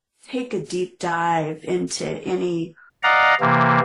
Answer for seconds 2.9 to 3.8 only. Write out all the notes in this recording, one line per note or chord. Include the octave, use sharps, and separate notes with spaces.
D5 D#5 F5 F#5 A#5
C3 E3 A#3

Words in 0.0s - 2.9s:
take a deep dive into any